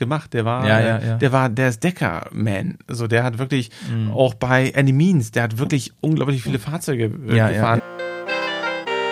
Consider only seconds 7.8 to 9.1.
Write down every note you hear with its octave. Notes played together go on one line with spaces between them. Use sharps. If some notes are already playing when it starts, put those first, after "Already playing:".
Already playing: A#2 F3
C5
C3 E3 G3 C5
C5
D5
A#4
C5
C3 G3 A#4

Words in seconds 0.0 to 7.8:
gemacht. Der war, Ja, ja, äh, ja. der war, der ist Decker-Man. Also der hat wirklich Mhm. auch bei Enemies, der hat wirklich unglaublich viele Fahrzeuge äh, Ja, ja, gefahren.